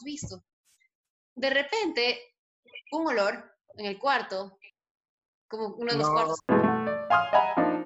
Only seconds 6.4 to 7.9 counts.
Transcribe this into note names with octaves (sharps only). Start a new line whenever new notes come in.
B2 E3 G#3 A3
A3 F#5
D5
F5 G#5 C6 D#6 F6
D#5 E5 F#5 G#5 A#5 B5
F3 A#3 D4 D#4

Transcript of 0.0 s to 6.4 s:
visto. De repente, un olor en el cuarto, como uno de los cuartos